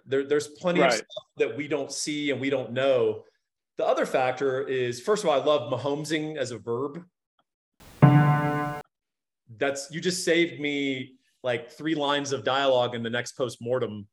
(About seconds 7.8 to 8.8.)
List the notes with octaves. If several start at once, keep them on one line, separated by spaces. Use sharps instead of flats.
D3